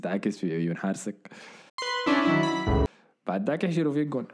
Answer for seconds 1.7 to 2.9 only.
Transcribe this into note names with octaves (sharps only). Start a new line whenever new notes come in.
B4 C6
C#4 D4 E4
D#3 F#3 E4
B5
G#1 C#2 A2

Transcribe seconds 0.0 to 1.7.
تتعكس في عيون حارسك.